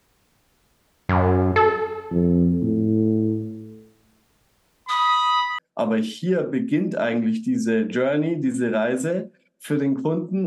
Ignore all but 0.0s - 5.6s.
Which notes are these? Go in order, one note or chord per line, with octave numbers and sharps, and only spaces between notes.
F#2
A4
F2
A2
B5 D#6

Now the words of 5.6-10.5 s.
Aber hier beginnt eigentlich diese Journey, diese Reise für den Kunden.